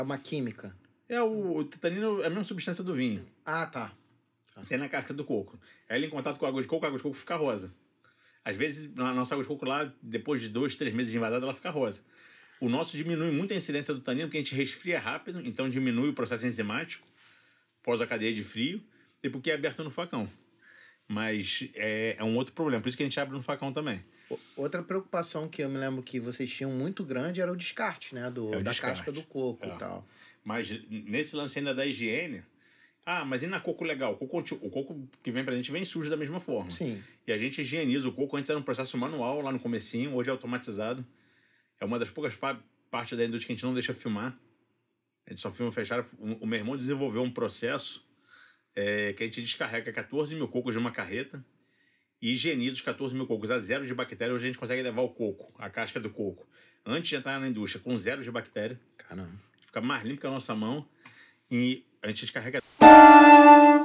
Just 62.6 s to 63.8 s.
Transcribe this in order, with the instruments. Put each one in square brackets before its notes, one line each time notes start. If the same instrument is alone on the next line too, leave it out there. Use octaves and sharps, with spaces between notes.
[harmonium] D4 [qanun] D#4 F5 F#5 [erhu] A5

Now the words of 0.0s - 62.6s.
uma química. É o, o tanino é a mesma substância do vinho. Ah, tá. Tem na casca do coco. Aí ele em contato com a água de coco, a água de coco fica rosa. Às vezes, na nossa água de coco lá, depois de dois, três meses de invasada, ela fica rosa. O nosso diminui muito a incidência do tanino, porque a gente resfria rápido, então diminui o processo enzimático, pós a cadeia de frio, e porque é aberto no facão. Mas é, é um outro problema, por isso que a gente abre no facão também. Outra preocupação que eu me lembro que vocês tinham muito grande era o descarte, né? Do, É o da descarte. casca do coco É. e tal. Mas nesse lance ainda da higiene. Ah, mas e na coco legal? O coco, o coco que vem pra gente vem sujo da mesma forma. Sim. E a gente higieniza o coco. Antes era um processo manual lá no comecinho, hoje é automatizado. É uma das poucas partes da indústria que a gente não deixa filmar. A gente só filma fechado. O o meu irmão desenvolveu um processo é, que a gente descarrega 14 mil cocos de uma carreta e higieniza os 14 mil cocos a zero de bactéria. Hoje a gente consegue levar o coco, a casca do coco, antes de entrar na indústria, com zero de bactéria Caramba. fica mais limpo que a nossa mão. E a gente descarrega